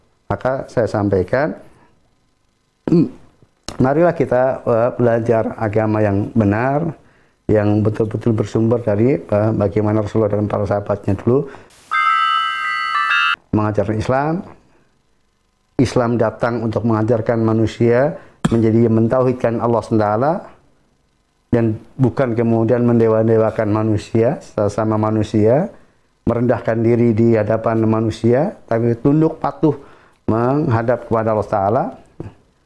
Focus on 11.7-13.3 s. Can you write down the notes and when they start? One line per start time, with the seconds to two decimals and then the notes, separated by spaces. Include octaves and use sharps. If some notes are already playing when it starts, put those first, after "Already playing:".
11.91 D#6 E6 G6 C7
12.06 E6 B6
12.37 D#6
12.65 B6
12.95 D6 A6
13.10 E6 F6 G6 G#6 E7 F7